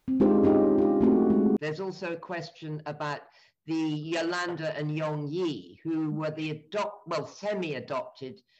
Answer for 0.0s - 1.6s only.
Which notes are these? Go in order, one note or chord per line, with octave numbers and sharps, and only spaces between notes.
C4
G#3 D4 D#4 F4 G4 C5
C#4 D#4 F4 G4 D#5
F4 G4
A3 C4 F#4
G#3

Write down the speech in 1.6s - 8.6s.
There's also a question about the Yolanda and Yong Yi, who were the adopt well semi-adopted